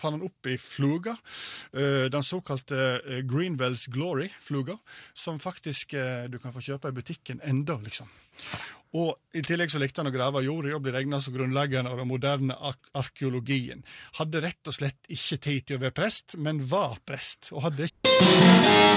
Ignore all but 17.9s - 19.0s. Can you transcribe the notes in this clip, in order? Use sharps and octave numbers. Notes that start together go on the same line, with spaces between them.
C5
F#3 E4
A#3 A4
D#4 G#4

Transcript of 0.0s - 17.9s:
fant han opp i fluga. Eh, den såkalte eh, Greenwells Glory-fluga, som faktisk eh, du kan få kjøpe i butikken enda, liksom. Og I tillegg så likte han å grave jord i og bli regna som grunnleggeren av den moderne ark arkeologien. Hadde rett og slett ikke tid til å være prest, men var prest, og hadde